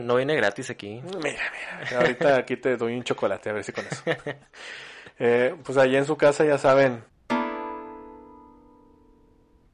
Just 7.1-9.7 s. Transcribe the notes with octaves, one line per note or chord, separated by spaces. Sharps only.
A#3 B3 D4 E4 A4 B4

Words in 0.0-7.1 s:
no viene gratis aquí. Mira, mira. Ahorita aquí te doy un chocolate, a ver si con eso. Eh, pues allá en su casa ya saben,